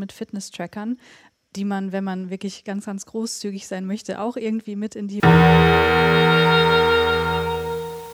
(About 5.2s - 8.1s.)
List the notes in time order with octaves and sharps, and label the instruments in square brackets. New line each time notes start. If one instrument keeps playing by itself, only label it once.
[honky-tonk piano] E2 [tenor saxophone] A#4